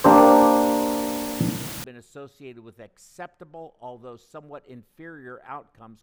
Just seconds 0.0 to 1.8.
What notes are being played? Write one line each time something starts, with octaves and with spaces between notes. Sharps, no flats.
A#3 D4 G4 C5